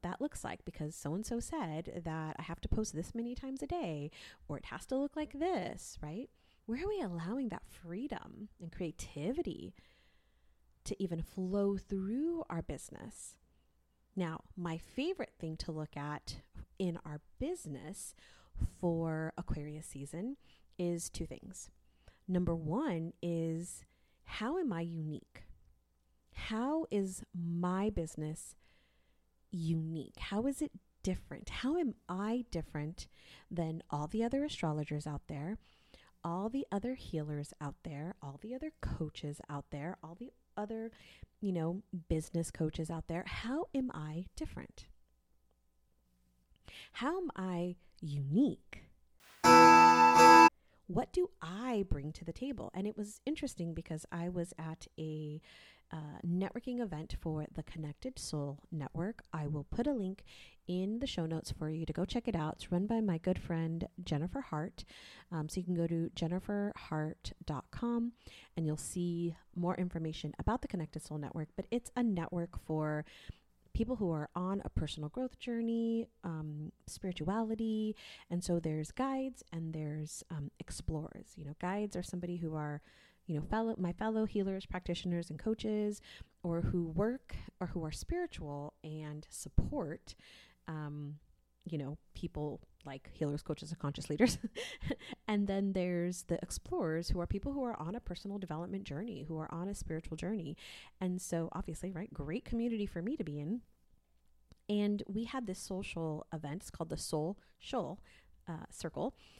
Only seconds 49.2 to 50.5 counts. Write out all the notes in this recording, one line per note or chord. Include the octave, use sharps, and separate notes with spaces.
E3 B3 E4 B4 A5
E3 B3 E4 B4 A5